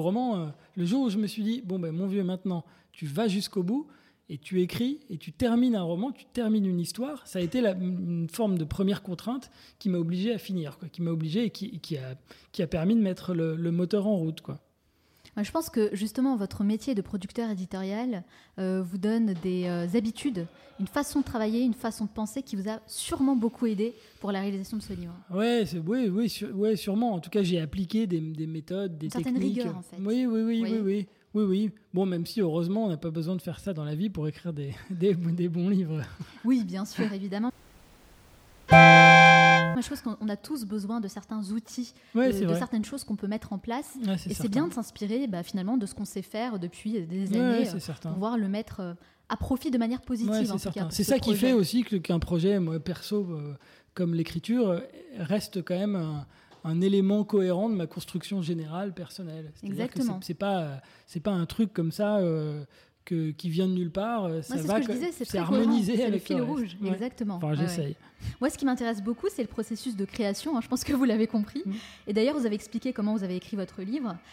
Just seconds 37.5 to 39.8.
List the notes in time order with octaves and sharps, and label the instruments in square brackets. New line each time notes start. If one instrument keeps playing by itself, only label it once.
[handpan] E3 E5 [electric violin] C5 G#5 [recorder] G5